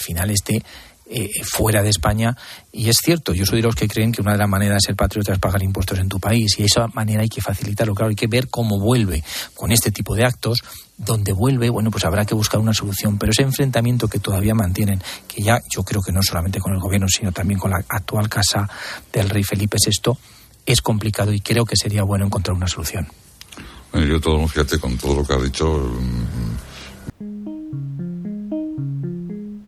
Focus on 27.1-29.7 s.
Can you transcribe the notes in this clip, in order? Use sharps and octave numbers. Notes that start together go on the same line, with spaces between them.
G#3
D#4
C#3
F3
G#3
D#4
C#3
F3
G#3